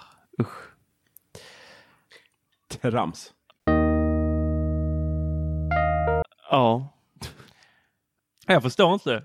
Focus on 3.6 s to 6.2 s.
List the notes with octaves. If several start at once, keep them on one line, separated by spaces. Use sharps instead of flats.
D#2 D#3 D#5
F5
D#5
A#4